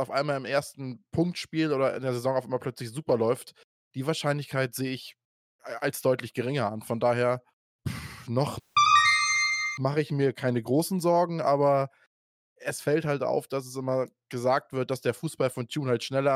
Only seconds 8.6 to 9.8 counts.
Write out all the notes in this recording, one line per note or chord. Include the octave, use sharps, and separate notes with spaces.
D6
D#6
A#6
C7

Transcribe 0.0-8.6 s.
auf einmal im ersten Punktspiel oder in der Saison auf einmal plötzlich super läuft, die Wahrscheinlichkeit sehe ich als deutlich geringer an. Von daher, pff, noch